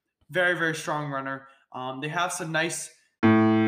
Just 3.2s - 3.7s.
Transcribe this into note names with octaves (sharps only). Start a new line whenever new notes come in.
A2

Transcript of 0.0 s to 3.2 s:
very, very strong runner. Um, they have some nice.